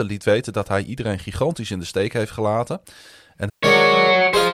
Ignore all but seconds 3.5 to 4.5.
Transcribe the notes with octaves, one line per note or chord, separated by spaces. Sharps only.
D#3 G#3 D4 F#4 C#5
G#4 C5 D#5 F5 A#5